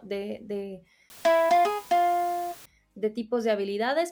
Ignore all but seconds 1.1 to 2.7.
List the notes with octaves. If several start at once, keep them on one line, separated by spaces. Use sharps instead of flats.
E4
F4
G#4
F4